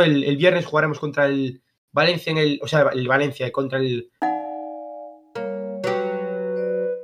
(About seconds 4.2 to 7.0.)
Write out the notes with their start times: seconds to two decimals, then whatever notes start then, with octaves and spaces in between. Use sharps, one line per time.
4.22 D#4 D5 F5 F#5 G#5
5.35 G3 A#3 C#5
5.84 F#3 G4 B4
6.56 C5 D5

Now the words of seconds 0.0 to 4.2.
El, el, viernes jugaremos contra el Valencia en el, o sea, el Valencia contra el